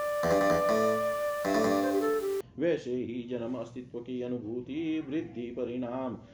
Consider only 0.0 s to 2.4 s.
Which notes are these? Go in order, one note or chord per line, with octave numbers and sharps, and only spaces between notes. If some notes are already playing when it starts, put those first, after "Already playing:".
Already playing: D5
E2
G2
G2
E2
A2
G2 E5
A2 D5
G2
D5
C5
G4
A4
G4